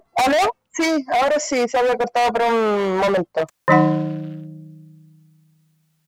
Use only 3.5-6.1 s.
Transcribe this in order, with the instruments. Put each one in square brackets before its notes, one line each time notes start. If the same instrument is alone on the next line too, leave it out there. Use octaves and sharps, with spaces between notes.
[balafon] D#3 F#3 D#4 F#5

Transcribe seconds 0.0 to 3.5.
¿Aló? Sí, ahora sí, se había cortado por un momento.